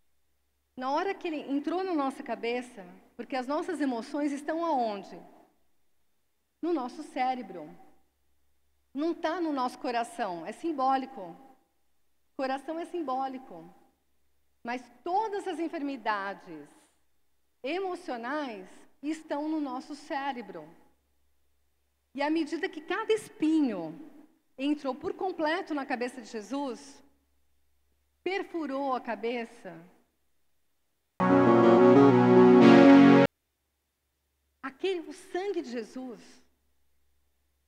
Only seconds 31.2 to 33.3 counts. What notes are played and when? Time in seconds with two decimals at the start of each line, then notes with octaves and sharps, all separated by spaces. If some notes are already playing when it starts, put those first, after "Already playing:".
Already playing: B2 F#3 C#4
31.29 F#2
31.46 A#2
31.63 A#2
31.78 B2
31.95 C#3
32.11 B2
32.36 B2
32.60 A#2 C#3 F#3 A#3 C#4
32.84 F#2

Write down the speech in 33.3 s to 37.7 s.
aquele, o sangue de Jesus